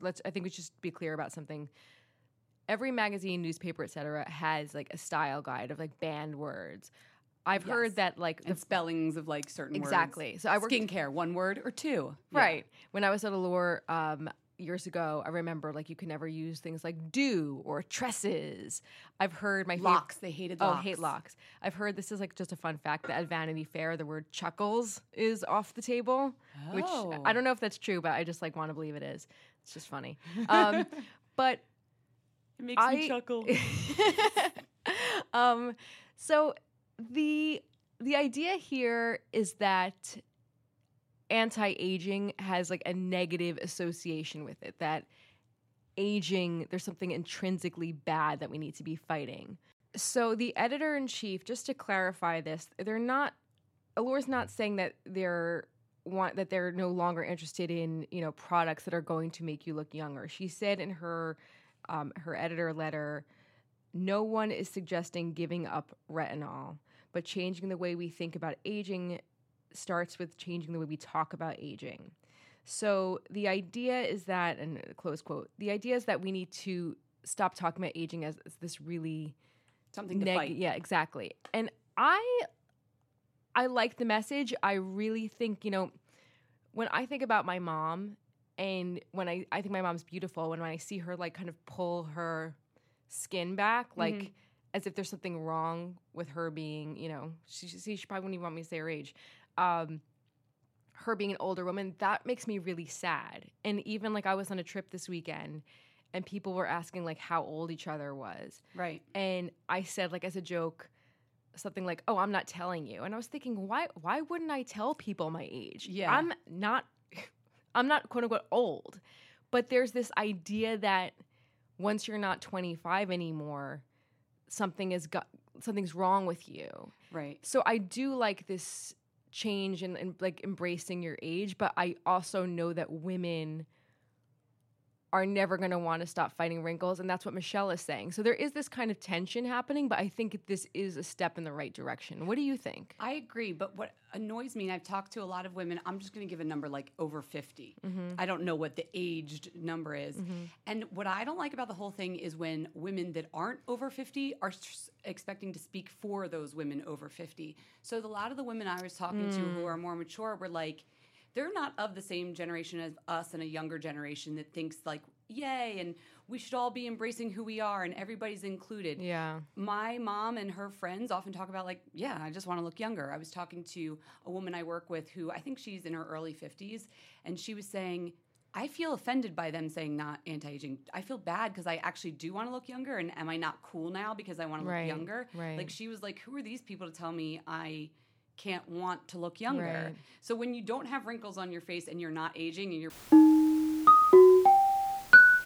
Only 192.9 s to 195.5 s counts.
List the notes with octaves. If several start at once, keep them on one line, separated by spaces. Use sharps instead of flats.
D#4
D#6
F#4
G5
F#6